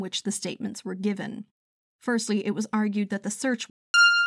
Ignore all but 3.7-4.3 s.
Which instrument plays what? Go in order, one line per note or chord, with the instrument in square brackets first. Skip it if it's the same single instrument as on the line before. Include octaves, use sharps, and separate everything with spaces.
[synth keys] F6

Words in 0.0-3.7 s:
which the statements were given. Firstly, it was argued that the search